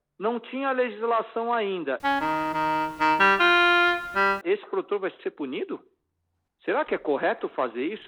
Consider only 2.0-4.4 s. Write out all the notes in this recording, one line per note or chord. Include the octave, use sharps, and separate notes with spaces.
C#4
D#3
D#3
D#3
G3
F4
G3